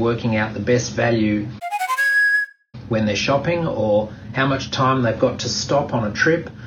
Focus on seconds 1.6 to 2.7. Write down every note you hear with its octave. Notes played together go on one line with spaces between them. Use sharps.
F5
G#5
F#5
C6
G#6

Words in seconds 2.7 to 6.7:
when they're shopping or how much time they've got to stop on a trip.